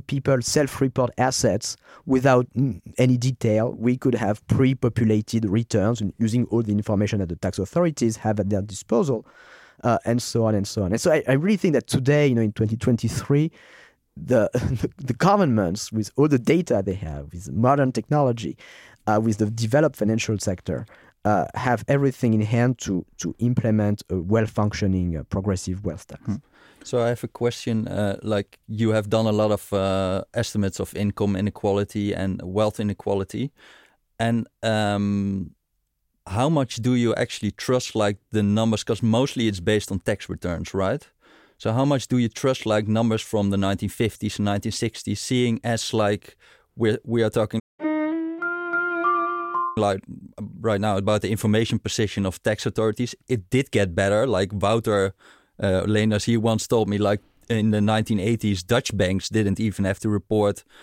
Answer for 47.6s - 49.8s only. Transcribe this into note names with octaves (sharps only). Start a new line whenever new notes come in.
D#4
E4
F4 F6
F6
D6
C6